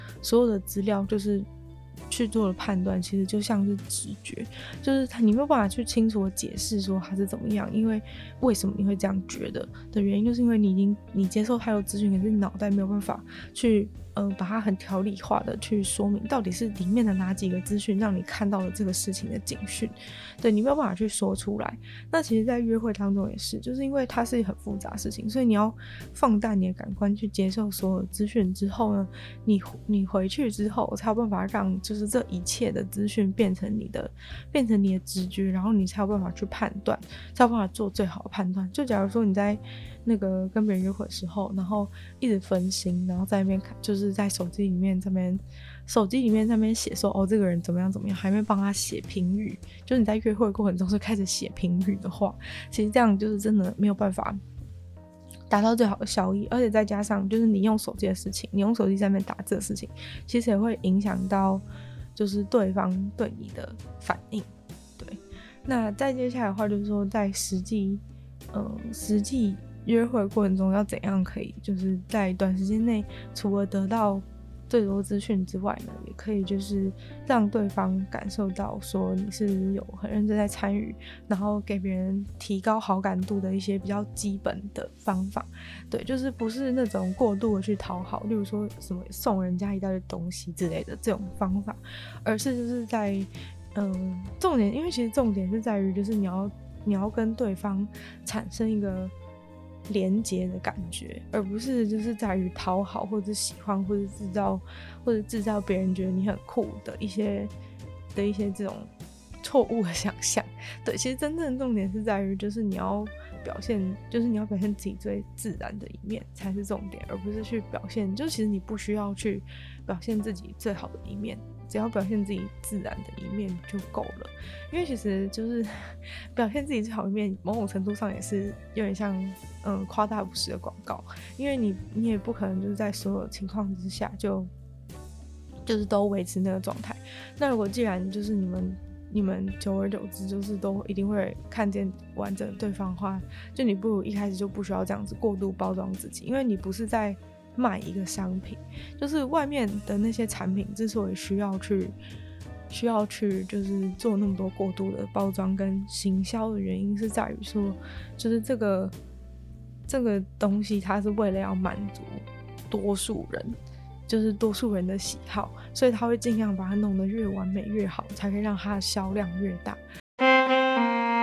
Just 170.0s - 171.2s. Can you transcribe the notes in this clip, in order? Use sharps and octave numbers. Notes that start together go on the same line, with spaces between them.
C4
C4
A#3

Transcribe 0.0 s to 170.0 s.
所有的资料，就是。去做的判断，其实就像是直觉，就是他你没有办法去清楚的解释说他是怎么样，因为为什么你会这样觉得的原因，就是因为你已经你接受太多资讯，可是你脑袋没有办法去。嗯，把它很条理化的去说明，到底是里面的哪几个资讯让你看到了这个事情的警讯，对，你没有办法去说出来。那其实，在约会当中也是，就是因为它是很复杂的事情，所以你要放大你的感官去接受所有资讯之后呢，你你回去之后才有办法让就是这一切的资讯变成你的，变成你的直觉，然后你才有办法去判断，才有办法做最好的判断。就假如说你在。那个跟别人约会的时候，然后一直分心，然后在那边看，就是在手机里面这边，手机里面那边写说，哦，这个人怎么样怎么样，还没帮他写评语。就是你在约会过程中是开始写评语的话，其实这样就是真的没有办法达到最好的效益，而且再加上就是你用手机的事情，你用手机在那边打字的事情，其实也会影响到就是对方对你的反应。对，那再接下来的话就是说，在实际，嗯、实际。约会过程中要怎样可以，就是在短时间内，除了得到最多资讯之外呢，也可以就是让对方感受到说你是有很认真在参与，然后给别人提高好感度的一些比较基本的方法。对，就是不是那种过度的去讨好，例如说什么送人家一大堆东西之类的这种方法，而是就是在嗯，重点，因为其实重点是在于就是你要你要跟对方产生一个。连接的感觉，而不是就是在于讨好或者喜欢或者制造或者制造别人觉得你很酷的一些的一些这种错误的想象。对，其实真正的重点是在于，就是你要表现，就是你要表现自己最自然的一面才是重点，而不是去表现。就其实你不需要去表现自己最好的一面。只要表现自己自然的一面就够了，因为其实就是表现自己最好一面，某种程度上也是有点像嗯夸大不实的广告，因为你你也不可能就是在所有情况之下就就是都维持那个状态。那如果既然就是你们你们久而久之就是都一定会看见完整对方的话，就你不如一开始就不需要这样子过度包装自己，因为你不是在。卖一个商品，就是外面的那些产品之所以需要去需要去就是做那么多过度的包装跟行销的原因，是在于说，就是这个这个东西它是为了要满足多数人。就是多数人的喜好，所以他会尽量把它弄得越完美越好，才可以让它的销量越大。